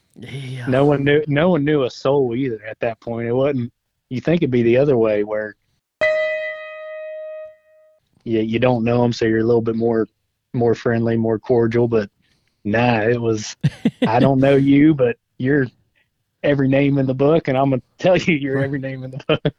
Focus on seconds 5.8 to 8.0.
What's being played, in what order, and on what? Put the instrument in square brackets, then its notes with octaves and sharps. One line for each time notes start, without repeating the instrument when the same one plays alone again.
[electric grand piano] D#5 B6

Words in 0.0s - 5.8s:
Yeah. no one knew no one knew a soul either at that point. It wasn't. You think it'd be the other way where